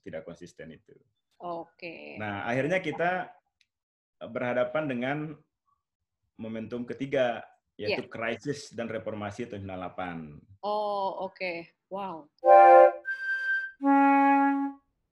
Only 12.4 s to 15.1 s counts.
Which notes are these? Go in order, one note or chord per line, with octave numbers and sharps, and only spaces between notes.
F4 C5 D5 G5
G6
C#4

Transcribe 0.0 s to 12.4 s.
tidak konsisten itu. Oke. Nah, akhirnya kita berhadapan dengan momentum ketiga yaitu yeah. krisis dan reformasi tahun 98. Oh, oke. Okay. Wow.